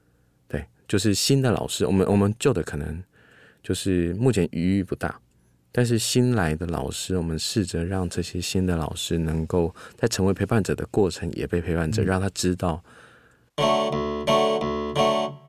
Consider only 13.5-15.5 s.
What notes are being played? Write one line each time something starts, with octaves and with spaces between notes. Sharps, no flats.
D3 F#3 A3
D2
D3 F#3 A3
D2
D3 F#3 A3